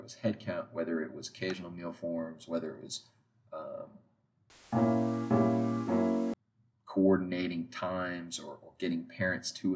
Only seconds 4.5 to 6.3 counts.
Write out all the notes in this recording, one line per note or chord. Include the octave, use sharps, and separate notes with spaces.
A#2 A#3 C#4 E4
A#2 G3 C#4 E4
F#3 A#3 C#4 E4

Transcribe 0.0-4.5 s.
it was headcount, whether it was occasional meal forms, whether it was um,